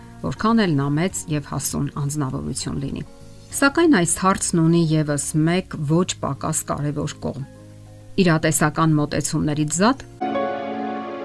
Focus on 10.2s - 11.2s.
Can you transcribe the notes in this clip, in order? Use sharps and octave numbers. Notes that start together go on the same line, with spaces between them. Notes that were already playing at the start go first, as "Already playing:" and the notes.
Already playing: A3 C#4 F4 G#4 D5 F5 F#5
C#5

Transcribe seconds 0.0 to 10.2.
որքան էլ նա մեծ եւ հասուն անznավորություն լինի։ Սակայն այս հարցն ունի եւս մեկ ոչ պակաս կարևոր կողմ։ Իրատեսական մոտեցումներից զատ